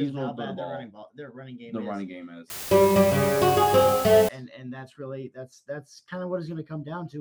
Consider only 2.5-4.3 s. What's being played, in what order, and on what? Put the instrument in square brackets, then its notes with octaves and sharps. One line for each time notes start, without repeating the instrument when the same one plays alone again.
[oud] G3
G3
C#3
F#4
G#4
C4
A3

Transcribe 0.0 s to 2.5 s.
Teams of how won't throw the bad their running ball their running game the is. running game is.